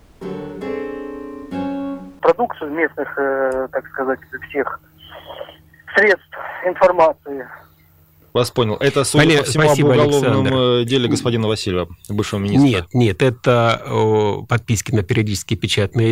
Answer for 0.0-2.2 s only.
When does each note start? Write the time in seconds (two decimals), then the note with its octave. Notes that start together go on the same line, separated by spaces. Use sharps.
0.21 D#2 D3 F#3 G4 A#4
0.61 C4 D4 G#4 A4 C#5
1.51 F#3 C#4 C5 C#5